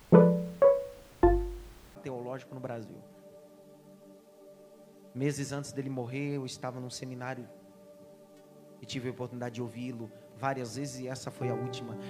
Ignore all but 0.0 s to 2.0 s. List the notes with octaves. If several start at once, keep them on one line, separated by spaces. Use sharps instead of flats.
F3 G#3 A4 B4 D5
B4 C#5
G1 F4 A5